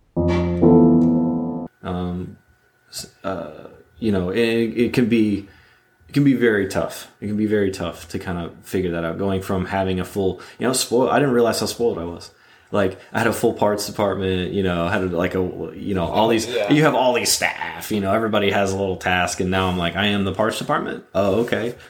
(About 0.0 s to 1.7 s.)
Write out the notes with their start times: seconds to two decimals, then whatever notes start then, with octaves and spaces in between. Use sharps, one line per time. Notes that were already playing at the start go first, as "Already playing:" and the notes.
0.17 F2
0.61 E3 B3 F4 A4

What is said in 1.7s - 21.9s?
Um, uh, you know, it, it can be it can be very tough. It can be very tough to kind of figure that out. Going from having a full, you know, spoiled. I didn't realize how spoiled I was. Like I had a full parts department, you know, I had like a, you know, all these, Yeah. you have all these staff, you know, everybody has a little task. And now I'm like, I am the parts department. Oh, okay.